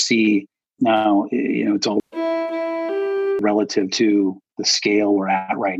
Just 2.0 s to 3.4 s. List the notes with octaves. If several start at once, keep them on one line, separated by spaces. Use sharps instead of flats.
E4
E4
G4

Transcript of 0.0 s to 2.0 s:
see now. You know, it's all